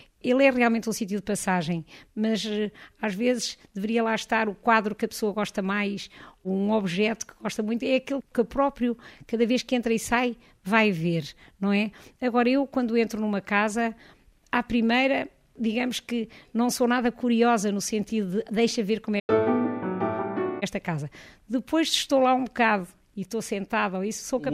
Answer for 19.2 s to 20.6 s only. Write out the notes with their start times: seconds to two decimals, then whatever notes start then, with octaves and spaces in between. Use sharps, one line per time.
19.29 A2 A4
19.46 B3 G4
19.64 D4
19.82 F#3
20.00 A2 G4
20.18 G3
20.36 D4 F#4